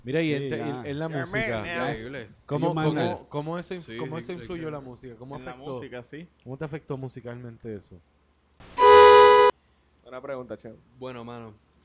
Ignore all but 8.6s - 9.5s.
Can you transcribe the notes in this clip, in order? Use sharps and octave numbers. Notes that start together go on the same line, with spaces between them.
G#4 B4 B5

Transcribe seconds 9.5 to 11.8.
Una pregunta, Che. Bueno, mano,